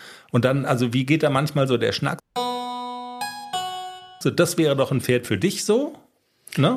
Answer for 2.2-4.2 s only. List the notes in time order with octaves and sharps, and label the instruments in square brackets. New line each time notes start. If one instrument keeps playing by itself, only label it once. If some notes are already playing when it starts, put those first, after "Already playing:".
[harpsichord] B3
G#5
F#4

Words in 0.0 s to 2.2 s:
Und dann, also wie geht da manchmal so der Schnack?